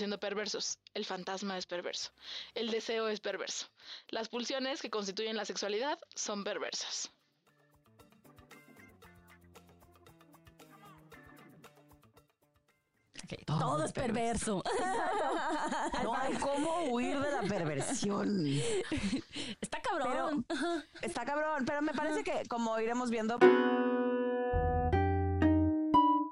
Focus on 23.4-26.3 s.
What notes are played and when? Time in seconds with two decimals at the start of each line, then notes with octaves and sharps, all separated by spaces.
23.41 B3 C4 D4 F#4 G#4
24.53 F1 D#2
24.92 F2 D4 G4
25.42 D#4
25.94 D4 B5